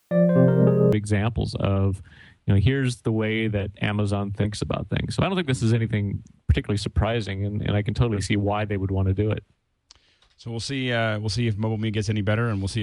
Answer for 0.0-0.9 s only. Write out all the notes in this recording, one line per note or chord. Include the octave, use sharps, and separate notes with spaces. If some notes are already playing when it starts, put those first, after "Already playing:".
F3 D5
C5
C3
A#4
G#3
G#4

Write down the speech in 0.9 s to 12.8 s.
examples of you know here's the way that amazon thinks about things. So i don't think this is anything particularly surprising and, and i can totally see why they would want to do it. So we'll see uh, we'll see if mobile me gets any better and we'll see